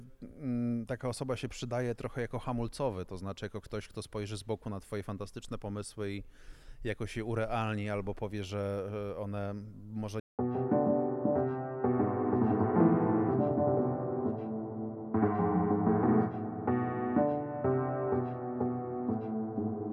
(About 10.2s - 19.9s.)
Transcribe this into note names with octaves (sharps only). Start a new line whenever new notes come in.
B2
C3
D3
D3
D3
C3
B2
G#2
B2
A2
G#2
A2
F3
E3
C3
D3
C3
D3
C3
B2
A2
A2
G#2
F2
F2
G#2
A2
B2
B2
D3
C3
B2
B2
A2
G#2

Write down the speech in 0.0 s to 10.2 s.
mm, taka osoba się przydaje trochę jako hamulcowy, to znaczy jako ktoś, kto spojrzy z boku na twoje fantastyczne pomysły i jakoś je urealni albo powie, że one może